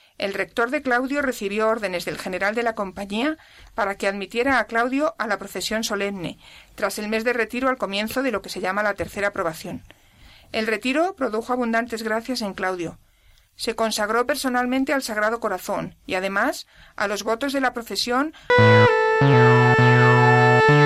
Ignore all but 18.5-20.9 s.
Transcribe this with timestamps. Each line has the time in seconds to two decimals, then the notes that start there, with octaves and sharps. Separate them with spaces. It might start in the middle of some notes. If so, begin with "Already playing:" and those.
Already playing: B4
18.58 A2
18.88 A4
19.21 C#3
19.33 B2 A4
19.79 B2
20.69 D3